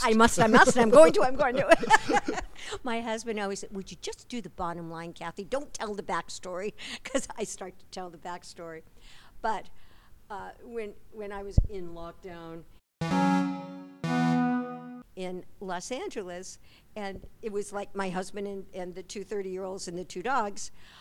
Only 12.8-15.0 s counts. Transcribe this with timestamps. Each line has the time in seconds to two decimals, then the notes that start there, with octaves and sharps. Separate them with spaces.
13.01 E3
13.10 F#3 C#4
14.04 E3 B3